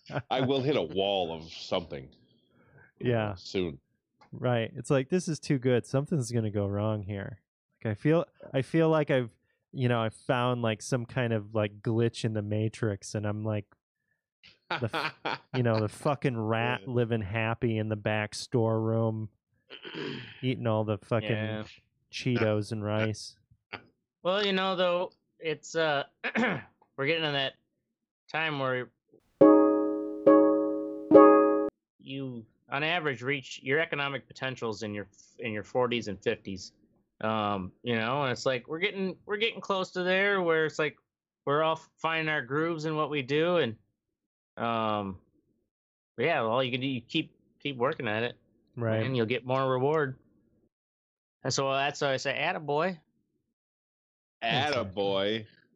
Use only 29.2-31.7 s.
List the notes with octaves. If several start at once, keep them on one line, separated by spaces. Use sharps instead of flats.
D#4 G#4 C#5
D#4 G#4 C#5
D#4 G#4 C#5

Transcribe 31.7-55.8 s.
you on average reach your economic potentials in your in your 40s and 50s um you know and it's like we're getting we're getting close to there where it's like we're all finding our grooves in what we do and um yeah all you can do you keep keep working at it right and you'll get more reward and so uh, that's why i say attaboy Attaboy.